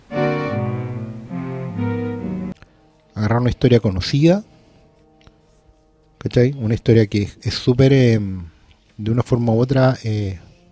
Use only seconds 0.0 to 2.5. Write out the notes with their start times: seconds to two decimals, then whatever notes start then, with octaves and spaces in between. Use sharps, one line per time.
0.12 D3 A#3 C4 F#4 A#4 D5
0.48 G#2 B2
0.96 A2
1.28 C3 F3
1.73 G#2 B3 A#4
2.17 D#2 F#3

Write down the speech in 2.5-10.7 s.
Agarrar una historia conocida, ¿cachai? Una historia que es- súper, em, de una forma u otra, eh,